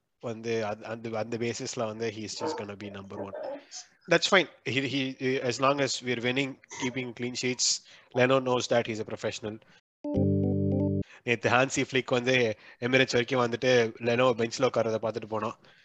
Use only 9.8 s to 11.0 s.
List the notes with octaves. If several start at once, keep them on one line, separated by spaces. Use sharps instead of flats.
D4
G2 D3 G3 C4
B3
C4
D4